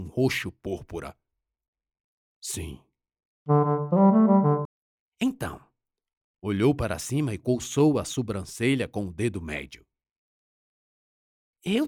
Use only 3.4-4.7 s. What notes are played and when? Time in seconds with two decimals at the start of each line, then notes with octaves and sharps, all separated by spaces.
3.49 D3
3.64 D3
3.92 F3
3.96 G3
4.12 A3
4.27 G3
4.43 D3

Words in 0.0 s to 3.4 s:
roxo púrpura. Sim.